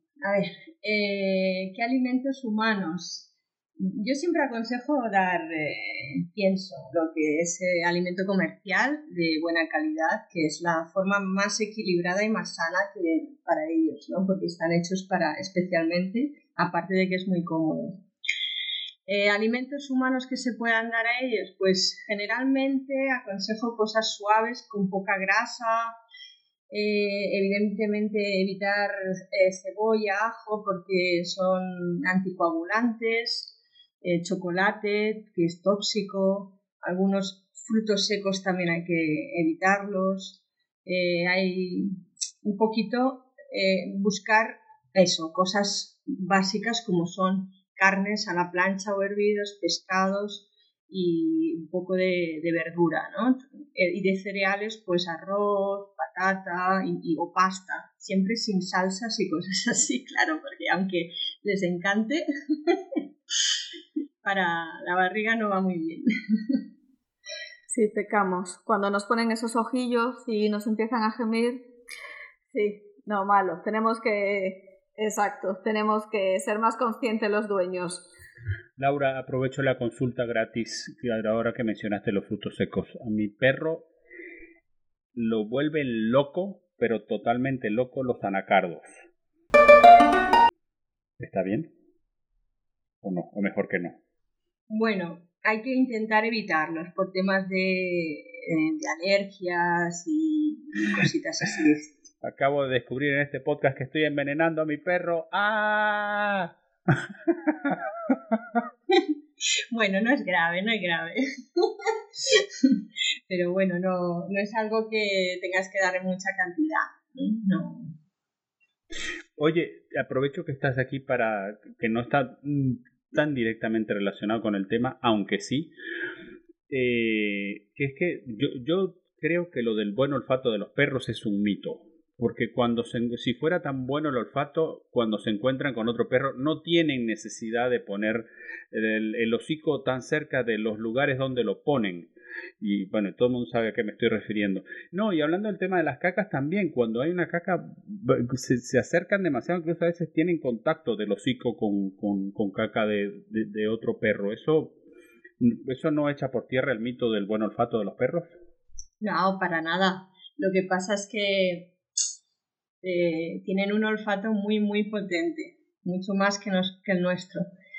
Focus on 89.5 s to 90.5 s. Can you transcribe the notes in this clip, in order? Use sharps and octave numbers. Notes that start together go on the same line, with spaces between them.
D5
D5
F5
D4
F#4
A#5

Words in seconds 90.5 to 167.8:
¿Está bien? ¿O no? ¿O mejor que no? Bueno, hay que intentar evitarlos por temas de, eh, de alergias y cositas así Acabo de descubrir en este podcast que estoy envenenando a mi perro. ¡Ah! bueno, no es grave, no es grave. Pero bueno, no, no es algo que tengas que darle mucha cantidad. No. Oye, aprovecho que estás aquí para que no está mm, tan directamente relacionado con el tema, aunque sí. Eh, que es que yo, yo creo que lo del buen olfato de los perros es un mito porque cuando si fuera tan bueno el olfato, cuando se encuentran con otro perro, no tienen necesidad de poner el, hocico tan cerca de los lugares donde lo ponen. Y bueno, todo el mundo sabe a qué me estoy refiriendo. No, y hablando del tema de las cacas también, cuando hay una caca, se, acercan demasiado, incluso a veces tienen contacto del hocico con, con, caca de, de otro perro. ¿Eso, ¿Eso no echa por tierra el mito del buen olfato de los perros? No, para nada Lo que pasa es que eh, tienen un olfato muy, muy potente, mucho más que, el nuestro.